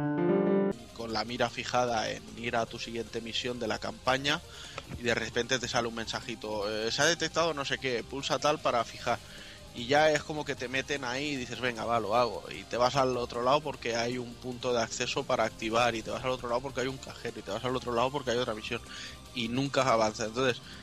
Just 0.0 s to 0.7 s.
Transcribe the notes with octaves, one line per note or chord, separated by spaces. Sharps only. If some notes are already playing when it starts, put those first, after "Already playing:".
Already playing: D3
F3
G3
G3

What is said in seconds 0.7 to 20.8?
con la mira fijada en ir a tu siguiente misión de la campaña y de repente te sale un mensajito, eh, se ha detectado no sé qué, pulsa tal para fijar. Y ya es como que te meten ahí y dices, venga, va, lo hago. Y te vas al otro lado porque hay un punto de acceso para activar. Y te vas al otro lado porque hay un cajero. Y te vas al otro lado porque hay otra misión. Y nunca avanza. Entonces,